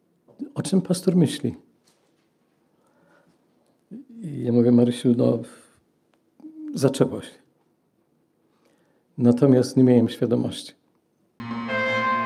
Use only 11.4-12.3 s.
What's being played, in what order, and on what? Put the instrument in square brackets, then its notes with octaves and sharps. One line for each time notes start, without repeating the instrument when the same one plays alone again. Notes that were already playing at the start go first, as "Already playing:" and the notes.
Already playing: [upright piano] A#2
A#2
[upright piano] A2 [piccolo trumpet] C5
[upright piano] A#2
A#2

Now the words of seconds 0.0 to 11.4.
o czym pastor myśli? I ja mówię, Marysiu, no zaczęło się. Natomiast nie miałem świadomości,